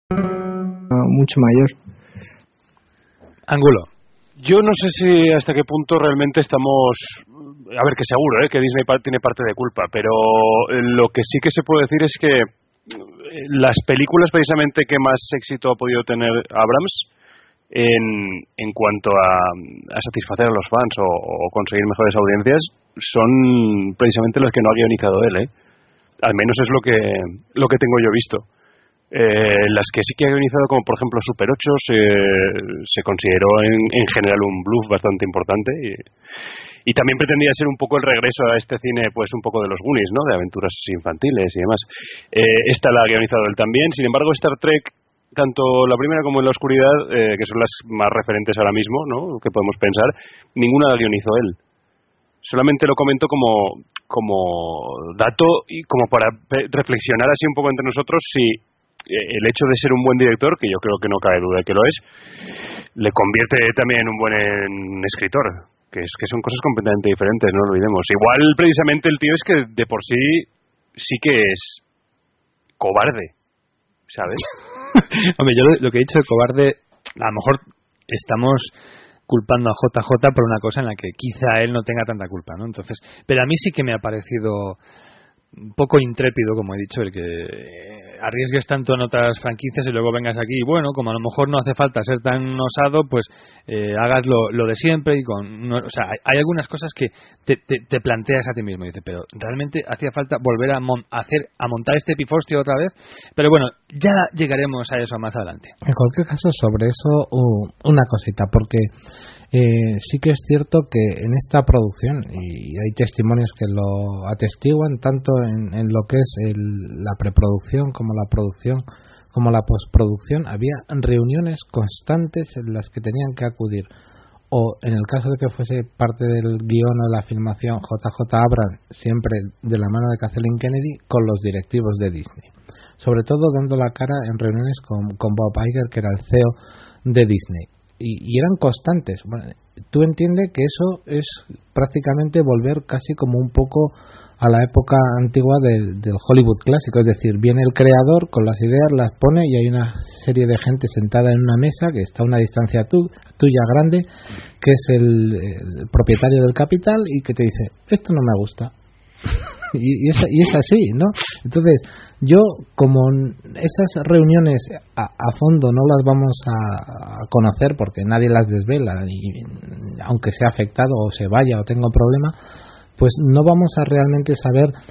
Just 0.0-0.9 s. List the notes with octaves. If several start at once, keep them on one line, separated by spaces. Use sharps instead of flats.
F#3
G3
F#3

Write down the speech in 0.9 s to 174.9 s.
mucho mayor. Angulo. Yo no sé si hasta qué punto realmente estamos. A ver, que seguro, ¿eh? que Disney tiene parte de culpa, pero eh, lo que sí que se puede decir es que eh, las películas precisamente que más éxito ha podido tener Abrams en, en cuanto a, a satisfacer a los fans o, o conseguir mejores audiencias son precisamente las que no ha guionizado él, ¿eh? Al menos es lo que lo que tengo yo visto. Eh, las que sí que ha guionizado, como por ejemplo Super 8, se, se consideró en, en general un bluff bastante importante y, y también pretendía ser un poco el regreso a este cine, pues un poco de los Goonies, ¿no? De aventuras infantiles y demás. Eh, esta la ha guionizado él también. Sin embargo, Star Trek, tanto la primera como en la oscuridad, eh, que son las más referentes ahora mismo, ¿no? Que podemos pensar, ninguna la guionizó él. Solamente lo comento como, como dato y como para reflexionar así un poco entre nosotros si eh, el hecho de ser un buen director, que yo creo que no cabe duda de que lo es, le convierte también en un buen en escritor, que es que son cosas completamente diferentes, no lo olvidemos. Igual precisamente el tío es que de por sí sí que es cobarde, ¿sabes? Hombre, yo lo, que he dicho de cobarde, a lo mejor estamos culpando a JJ por una cosa en la que quizá él no tenga tanta culpa, ¿no? Entonces, pero a mí sí que me ha parecido poco intrépido, como he dicho, el que eh, arriesgues tanto en otras franquicias y luego vengas aquí y bueno, como a lo mejor no hace falta ser tan osado, pues eh, hagas lo, lo de siempre y con... no- o sea, hay, algunas cosas que te, te- te planteas a ti mismo y dices, pero ¿realmente hacía falta volver a, mon- hacer, a montar este pifostio otra vez? Pero bueno, ya llegaremos a eso más adelante. En cualquier caso, sobre eso, una cosita, porque eh, sí que es cierto que en esta producción, y hay testimonios que lo atestiguan, tanto en, lo que es el- la preproducción como la producción, como la postproducción, había reuniones constantes en las que tenían que acudir o en el caso de que fuese parte del guion o la filmación JJ Abrams, siempre de la mano de Kathleen Kennedy, con los directivos de Disney. Sobre todo dando la cara en reuniones con Bob Iger, que era el CEO de Disney. Y, eran constantes. Bueno, tú entiendes que eso es prácticamente volver casi como un poco a la época antigua del, Hollywood clásico, es decir, viene el creador con las ideas, las pone y hay una serie de gente sentada en una mesa que está a una distancia tu- tuya grande, que es el propietario del capital y que te dice, esto no me gusta. Y, y es, y es así, ¿no? Entonces, yo como esas reuniones a, fondo no las vamos a, a conocer porque nadie las desvela, y aunque sea afectado o se vaya o tenga un problema, pues no vamos a realmente saber